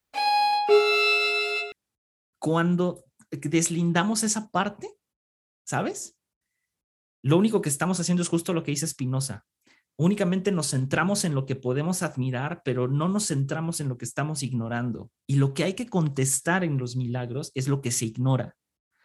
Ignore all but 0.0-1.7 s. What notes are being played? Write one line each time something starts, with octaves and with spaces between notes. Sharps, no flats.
G#5
G#4 F5 E6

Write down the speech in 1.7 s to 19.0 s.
Cuando deslindamos esa parte, ¿sabes? Lo único que estamos haciendo es justo lo que dice Spinoza. Únicamente nos centramos en lo que podemos admirar, pero no nos centramos en lo que estamos ignorando. Y lo que hay que contestar en los milagros es lo que se ignora.